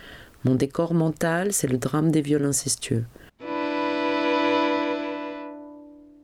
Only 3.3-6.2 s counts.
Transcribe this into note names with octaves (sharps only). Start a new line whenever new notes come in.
D4 E4 B4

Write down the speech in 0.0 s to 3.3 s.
Mon décor mental, c'est le drame des viols incestueux.